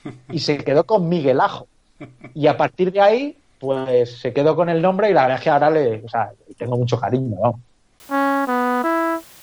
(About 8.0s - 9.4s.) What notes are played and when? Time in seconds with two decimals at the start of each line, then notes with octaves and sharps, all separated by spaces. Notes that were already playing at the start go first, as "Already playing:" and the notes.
8.11 C#4
8.47 B3
8.84 E4